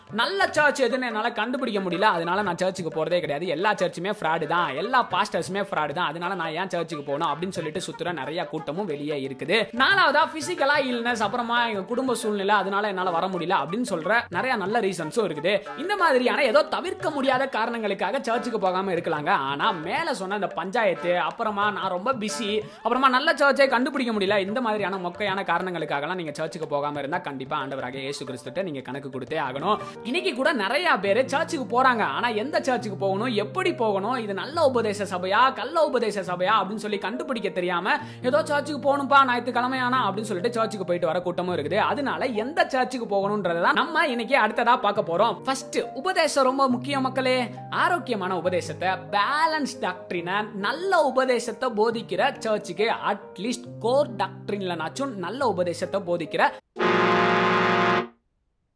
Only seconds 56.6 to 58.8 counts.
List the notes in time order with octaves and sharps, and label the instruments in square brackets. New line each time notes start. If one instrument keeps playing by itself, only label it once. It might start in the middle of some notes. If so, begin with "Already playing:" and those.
[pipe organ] A#2 F3 F#3 G#3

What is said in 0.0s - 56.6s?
நல்ல சர்ச் எதுன்னு என்னால கண்டுபிடிக்க முடியல. அதனால நான் சர்ச்சுக்கு போறதே கிடையாது. எல்லா சர்ச்சுமே ஃப்ராடு தான். எல்லா பாஸ்டர்ஸுமே ஃப்ராடு தான். அதனால நான் ஏன் சர்ச்சுக்கு போகணும் அப்படின்னு சொல்லிட்டு சுத்துற நிறைய கூட்டமும் வெளியே இருக்குது. நாலாவதா பிசிக்கலா இல்னஸ் அப்புறமா எங்க குடும்ப சூழ்நிலை அதனால என்னால வர முடியல அப்படின்னு சொல்ற நிறைய நல்ல ரீசன்ஸும் இருக்குது. இந்த மாதிரியான ஏதோ தவிர்க்க முடியாத காரணங்களுக்காக சர்ச்சுக்கு போகாம இருக்கலாங்க. ஆனா மேல சொன்ன இந்த பஞ்சாயத்து அப்புறமா நான் ரொம்ப பிஸி அப்புறமா நல்ல சர்ச்சை கண்டுபிடிக்க முடியல இந்த மாதிரியான மொக்கையான காரணங்களுக்காகலாம் நீங்க சர்ச்சுக்கு போகாம இருந்தா கண்டிப்பா ஆண்டவராக இயேசு கிறிஸ்துட்ட நீங்க கணக்கு கொடுத்தே ஆகணும். இன்னைக்கு கூட நிறைய பேர் சர்ச்சுக்கு போறாங்க. ஆனா எந்த சர்ச்சுக்கு போகணும் எப்படி போகணும் இது நல்ல உபதேச சபையா கள்ள உபதேச சபையா அப்படின்னு சொல்லி கண்டுபிடிக்க தெரியாம ஏதோ சர்ச்சுக்கு போகணும்பா ஞாயிற்றுக்கிழமை ஆனா அப்படின்னு சொல்லிட்டு சர்ச்சுக்கு போயிட்டு வர கூட்டமும் இருக்குது. அதனால எந்த சர்ச்சுக்கு போகணும்ன்றதான் நம்ம இன்னைக்கு அடுத்ததா பார்க்க போறோம். ஃபர்ஸ்ட் உபதேச உபதேசம் ரொம்ப முக்கியம் மக்களே. ஆரோக்கியமான உபதேசத்தை பேலன்ஸ் டாக்டரின நல்ல உபதேசத்தை போதிக்கிற சர்ச்சுக்கு அட்லீஸ்ட் கோர் டாக்டரின்லனாச்சும் நல்ல உபதேசத்தை போதிக்கிற